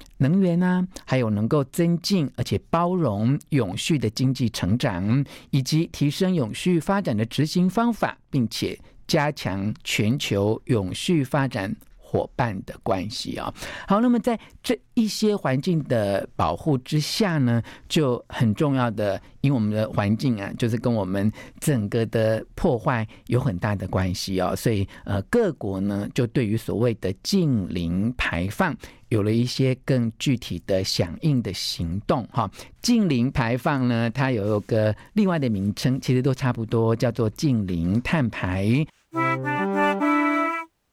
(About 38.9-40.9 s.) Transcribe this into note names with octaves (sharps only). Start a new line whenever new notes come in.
C3 E4
D4
G3
D4
D4 E4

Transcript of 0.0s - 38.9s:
能源啊，还有能够增进而且包容永续的经济成长，以及提升永续发展的执行方法，并且加强全球永续发展伙伴的关系啊。好，那么在这一些环境的保护之下呢，就很重要的。因为我们的环境啊，就是跟我们整个的破坏有很大的关系哦，所以呃，各国呢就对于所谓的近零排放有了一些更具体的响应的行动哈。近零排放呢，它有一个另外的名称，其实都差不多，叫做近零碳排。